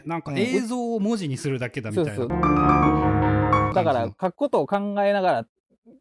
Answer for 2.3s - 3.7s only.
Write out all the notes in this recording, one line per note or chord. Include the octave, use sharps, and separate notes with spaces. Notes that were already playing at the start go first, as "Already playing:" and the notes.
Already playing: D2 D#3 F3
D3 D6
D#6
D2
D6
D#3 C#6
G#2
G#2
G#2
C#6